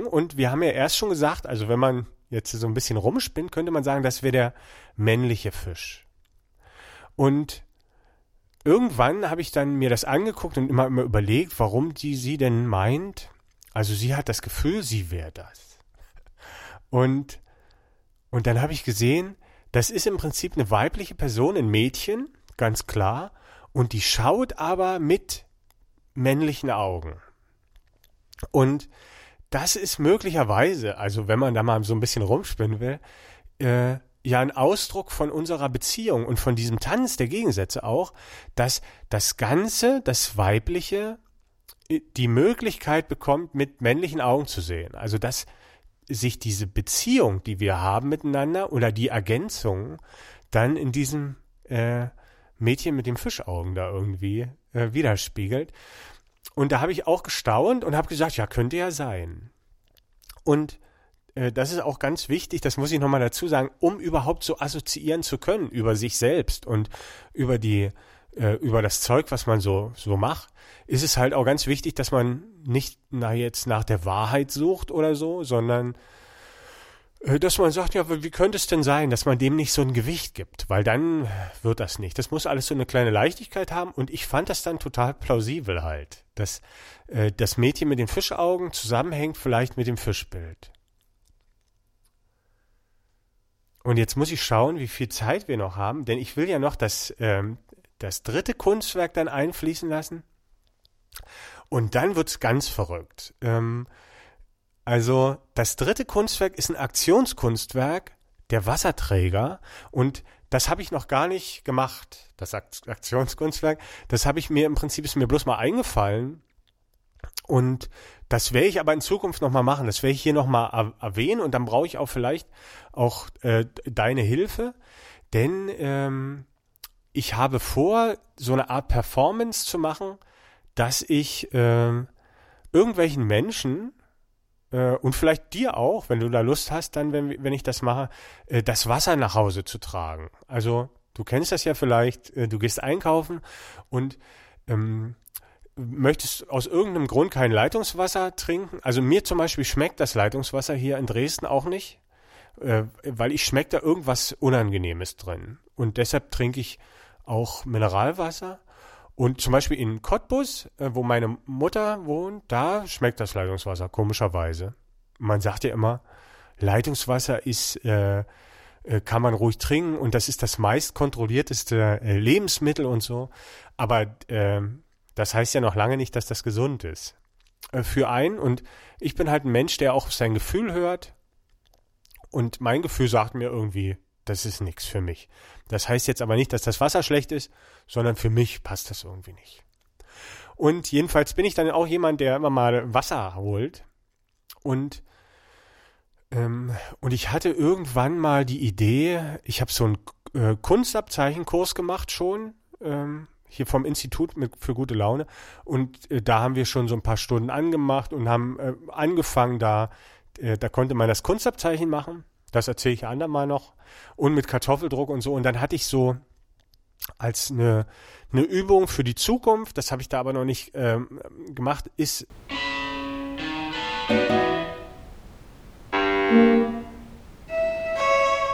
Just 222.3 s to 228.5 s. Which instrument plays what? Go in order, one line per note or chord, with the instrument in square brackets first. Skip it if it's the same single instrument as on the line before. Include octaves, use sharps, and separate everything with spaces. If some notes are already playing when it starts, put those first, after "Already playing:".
[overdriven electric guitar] C#4 B5
D#3
B4 A5
[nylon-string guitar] B3 D4 F#4 [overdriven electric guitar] D#4
[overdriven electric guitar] E3 [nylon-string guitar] B3 F#4 D#5
[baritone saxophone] G2
[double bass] A#3
[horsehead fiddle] E5
[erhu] C#5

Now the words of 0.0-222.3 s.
Und wir haben ja erst schon gesagt, also wenn man jetzt so ein bisschen rumspinnt, könnte man sagen, das wäre der männliche Fisch. Und irgendwann habe ich dann mir das angeguckt und immer, immer überlegt, warum die sie denn meint. Also sie hat das Gefühl, sie wäre das. Und, und dann habe ich gesehen, das ist im Prinzip eine weibliche Person, ein Mädchen, ganz klar, und die schaut aber mit männlichen Augen. Und das ist möglicherweise, also wenn man da mal so ein bisschen rumspinnen will, äh, ja ein Ausdruck von unserer Beziehung und von diesem Tanz der Gegensätze auch, dass das Ganze, das Weibliche, äh, die Möglichkeit bekommt, mit männlichen Augen zu sehen. Also dass sich diese Beziehung, die wir haben miteinander oder die Ergänzung dann in diesem äh, Mädchen mit den Fischaugen da irgendwie äh, widerspiegelt. Und da habe ich auch gestaunt und habe gesagt, ja, könnte ja sein. Und äh, das ist auch ganz wichtig, das muss ich nochmal dazu sagen, um überhaupt so assoziieren zu können über sich selbst und über die äh, über das Zeug, was man so so macht, ist es halt auch ganz wichtig, dass man nicht na jetzt nach der Wahrheit sucht oder so, sondern dass man sagt, ja, wie könnte es denn sein, dass man dem nicht so ein Gewicht gibt? Weil dann wird das nicht. Das muss alles so eine kleine Leichtigkeit haben und ich fand das dann total plausibel halt, dass äh, das Mädchen mit den Fischaugen zusammenhängt vielleicht mit dem Fischbild. Und jetzt muss ich schauen, wie viel Zeit wir noch haben, denn ich will ja noch das, ähm, das dritte Kunstwerk dann einfließen lassen. Und dann wird's ganz verrückt. Ähm, Also das dritte Kunstwerk ist ein Aktionskunstwerk, der Wasserträger. Und das habe ich noch gar nicht gemacht, das Aktionskunstwerk. Das habe ich mir im Prinzip ist mir bloß mal eingefallen. Und das werde ich aber in Zukunft nochmal machen. Das werde ich hier nochmal erwähnen und dann brauche ich auch vielleicht auch äh, deine Hilfe. Denn ähm, ich habe vor, so eine Art Performance zu machen, dass ich äh, irgendwelchen Menschen äh, und vielleicht dir auch, wenn du da Lust hast, dann, wenn, wenn ich das mache, äh, das Wasser nach Hause zu tragen. Also du kennst das ja vielleicht, äh, du gehst einkaufen und ähm, möchtest aus irgendeinem Grund kein Leitungswasser trinken. Also mir zum Beispiel schmeckt das Leitungswasser hier in Dresden auch nicht, äh, weil ich schmeckt da irgendwas Unangenehmes drin. Und deshalb trinke ich auch Mineralwasser. Und zum Beispiel in Cottbus, äh, wo meine Mutter wohnt, da schmeckt das Leitungswasser komischerweise. Man sagt ja immer, Leitungswasser ist, äh, äh, kann man ruhig trinken und das ist das meist kontrollierteste äh, Lebensmittel und so. Aber äh, das heißt ja noch lange nicht, dass das gesund ist. Für einen und ich bin halt ein Mensch, der auch sein Gefühl hört. Und mein Gefühl sagt mir irgendwie, das ist nichts für mich. Das heißt jetzt aber nicht, dass das Wasser schlecht ist, sondern für mich passt das irgendwie nicht. Und jedenfalls bin ich dann auch jemand, der immer mal Wasser holt. Und, ähm, und ich hatte irgendwann mal die Idee, ich habe so einen äh, Kunstabzeichenkurs gemacht schon, ähm, hier vom Institut mit, für gute Laune. Und äh, da haben wir schon so ein paar Stunden angemacht und haben äh, angefangen, da, äh, da konnte man das Kunstabzeichen machen. Das erzähle ich andermal noch. Und mit Kartoffeldruck und so. Und dann hatte ich so als eine, eine Übung für die Zukunft, das habe ich da aber noch nicht ähm, gemacht, ist